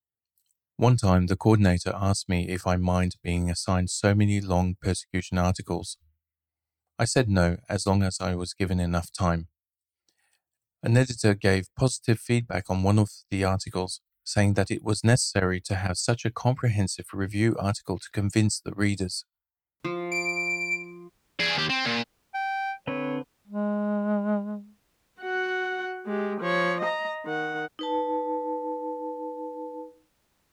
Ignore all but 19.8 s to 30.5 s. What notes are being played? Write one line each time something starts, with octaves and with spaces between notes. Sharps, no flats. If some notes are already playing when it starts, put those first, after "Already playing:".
F3
D7
G#4 D5
D#2 G4
C4
A#2
G5
D3 C4 B4 C#5
G#3
F#4 F#5
G#3 G4
F3 C#5
D#5 A#5
D#3 F#5
D#4 B4 A5